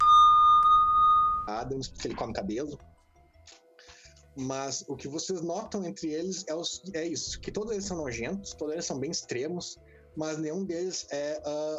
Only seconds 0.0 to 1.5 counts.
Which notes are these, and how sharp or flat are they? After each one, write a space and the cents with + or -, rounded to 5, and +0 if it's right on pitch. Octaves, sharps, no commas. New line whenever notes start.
D#6 -35
D#6 -15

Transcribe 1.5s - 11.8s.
Adams, porque ele come cabelo. Mas o que vocês notam entre eles é, os- é isso, que todos eles são nojentos, todos eles são bem extremos, mas nenhum deles é, ah,